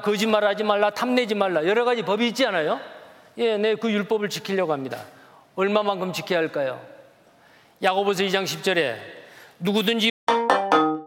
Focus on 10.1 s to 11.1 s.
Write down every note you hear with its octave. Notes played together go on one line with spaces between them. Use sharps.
A#3
G3
D#3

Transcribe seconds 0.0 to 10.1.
거짓말하지 말라 탐내지 말라 여러 가지 법이 있지 않아요? 예, 내그 율법을 지키려고 합니다. 얼마만큼 지켜야 할까요? 야고보서 2장 10절에 누구든지